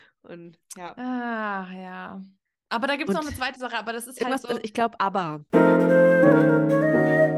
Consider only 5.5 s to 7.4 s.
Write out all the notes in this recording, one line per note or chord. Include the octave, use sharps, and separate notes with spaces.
F3 A3 C4 D#4 A#4
A#4
C5
D#3 A3 C#4 C#5
A#4
C5
A#4
C#5
D#5
D#3 A#3 C#4 F#4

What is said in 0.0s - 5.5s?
Und ja. Ah, ja. Aber da gibt es noch eine zweite Sache, aber das ist halt so. also ich glaube, aber.